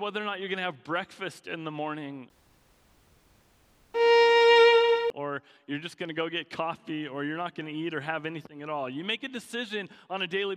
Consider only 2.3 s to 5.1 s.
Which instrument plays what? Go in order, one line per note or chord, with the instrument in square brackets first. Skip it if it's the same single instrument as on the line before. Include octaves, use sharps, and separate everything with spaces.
[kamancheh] A#4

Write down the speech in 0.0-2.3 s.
whether or not you're going to have breakfast in the morning,